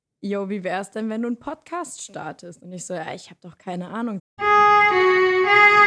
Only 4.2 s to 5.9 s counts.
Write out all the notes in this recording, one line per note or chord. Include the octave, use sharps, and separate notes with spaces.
G#4
F#4
G#4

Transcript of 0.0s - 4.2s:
Jo, wie wär's denn, wenn du einen Podcast startest? Und ich so, ja, ich habe doch keine Ahnung.